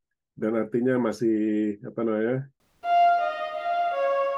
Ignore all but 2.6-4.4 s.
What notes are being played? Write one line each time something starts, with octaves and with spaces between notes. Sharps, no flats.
F5
D#5
F5
C#5